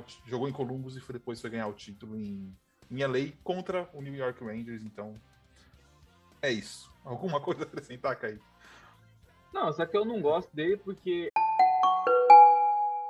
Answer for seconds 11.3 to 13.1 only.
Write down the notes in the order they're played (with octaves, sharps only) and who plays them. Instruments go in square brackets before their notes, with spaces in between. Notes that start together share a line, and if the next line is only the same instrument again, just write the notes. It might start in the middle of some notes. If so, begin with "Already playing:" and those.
[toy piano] A5
F#5
C#6
B4
G#5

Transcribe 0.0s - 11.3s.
o, jogou em Columbus e foi, depois foi ganhar o título em, em LA contra o New York Rangers, então é isso. Alguma coisa a acrescentar, Kaique? Não, só que eu não gosto dele porque